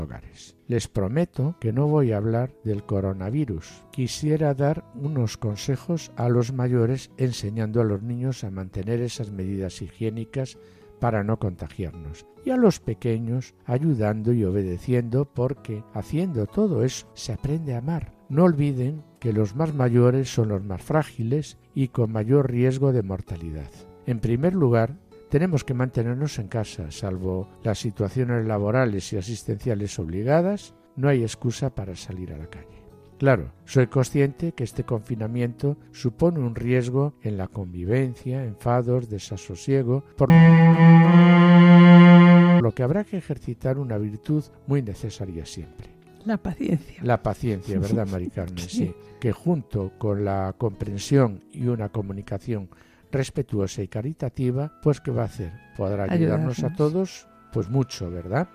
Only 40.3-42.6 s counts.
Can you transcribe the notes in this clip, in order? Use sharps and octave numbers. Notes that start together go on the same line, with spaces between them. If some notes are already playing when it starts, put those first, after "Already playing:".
Already playing: E3
E3
F3